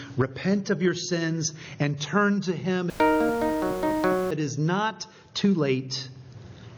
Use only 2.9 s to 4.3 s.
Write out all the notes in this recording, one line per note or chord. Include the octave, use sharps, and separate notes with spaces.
D#4 A#4
A#3
D#4
F#3
D#4
F#3